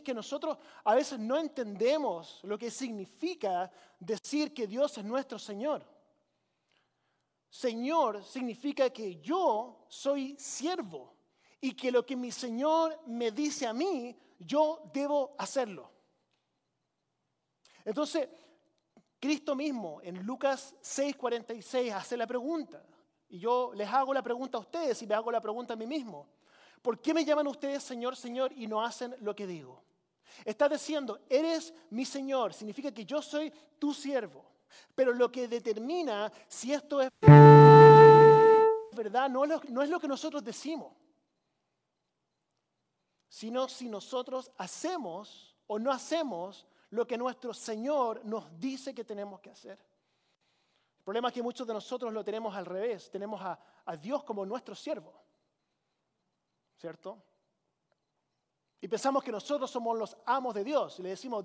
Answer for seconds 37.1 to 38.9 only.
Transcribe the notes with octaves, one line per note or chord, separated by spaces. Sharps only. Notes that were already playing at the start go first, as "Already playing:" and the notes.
D3 A4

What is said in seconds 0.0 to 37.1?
que nosotros a veces no entendemos lo que significa decir que Dios es nuestro Señor. Señor significa que yo soy siervo y que lo que mi Señor me dice a mí, yo debo hacerlo. Entonces, Cristo mismo en Lucas 6:46 hace la pregunta, y yo les hago la pregunta a ustedes y me hago la pregunta a mí mismo. ¿Por qué me llaman ustedes Señor, Señor y no hacen lo que digo? Está diciendo, eres mi Señor, significa que yo soy tu siervo. Pero lo que determina si esto es